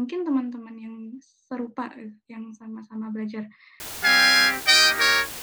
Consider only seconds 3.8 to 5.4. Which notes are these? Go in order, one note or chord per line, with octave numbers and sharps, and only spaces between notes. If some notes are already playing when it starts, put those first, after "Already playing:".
G3 C4 G4 F5 G#5
A#3 D#4 G4 D#5 G5
A#4 C#5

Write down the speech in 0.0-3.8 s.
mungkin teman-teman yang serupa yang sama-sama belajar